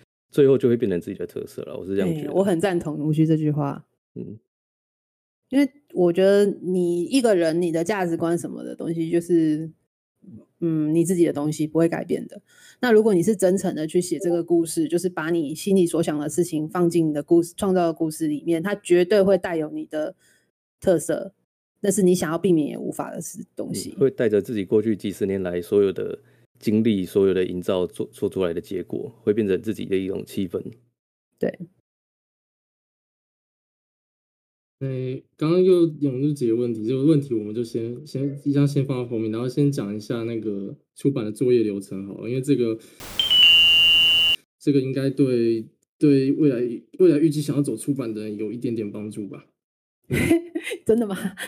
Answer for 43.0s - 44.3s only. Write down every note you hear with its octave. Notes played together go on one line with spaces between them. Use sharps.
G7
F#7
F7